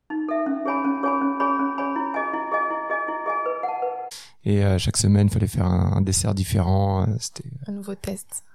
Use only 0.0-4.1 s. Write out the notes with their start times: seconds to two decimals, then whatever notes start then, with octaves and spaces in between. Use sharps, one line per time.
0.10 D#4
0.29 A4 E5
0.46 C#4
0.66 G#4 C#5 G#5 B5
0.85 C#4
1.03 G#4 C#5 G#5 B5
1.21 C#4
1.40 G#4 C#5 G#5 B5
1.59 C#4
1.78 G#4 C#5 G#5 B5
1.96 E4
2.14 G#4 D#5 G#5
2.33 E4
2.52 G#4 D#5 G#5
2.70 E4
2.90 G#4 D#5 G#5
3.08 E4
3.26 G#4 D#5 G#5
3.46 B4
3.63 F#5
3.68 A5
3.82 B4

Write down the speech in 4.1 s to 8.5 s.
et euh, chaque semaine, il fallait faire un, un dessert différent. euh, C'était un nouveau test.